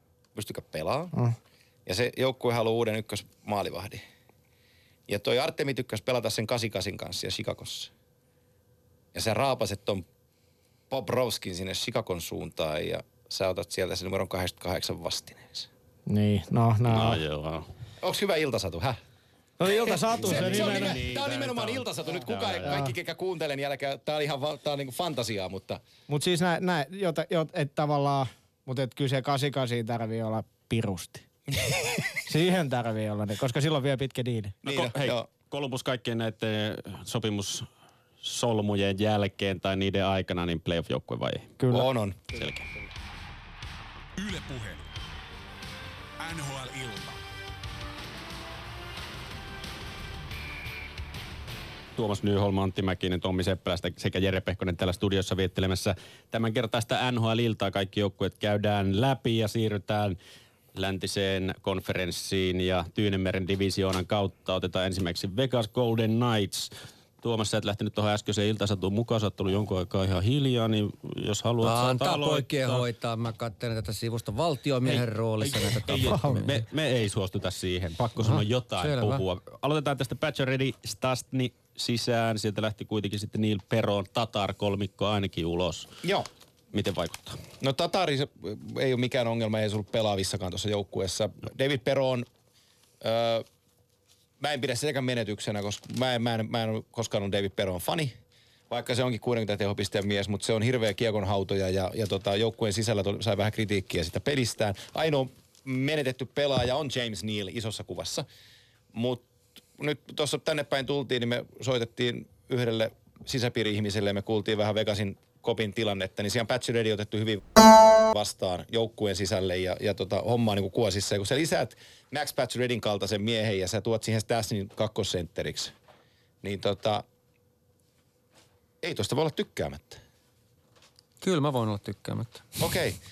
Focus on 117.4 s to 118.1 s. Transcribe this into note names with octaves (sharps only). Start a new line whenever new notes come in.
A3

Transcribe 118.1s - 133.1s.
vastaan joukkueen sisälle ja, ja tota, hommaa niin kuin kuosissa. Ja kun sä lisäät Max Patch Reddin kaltaisen miehen ja sä tuot siihen Stasnin kakkosentteriksi, niin tota, ei tosta voi olla tykkäämättä. Kyllä mä voin olla tykkäämättä. Okei. Ei,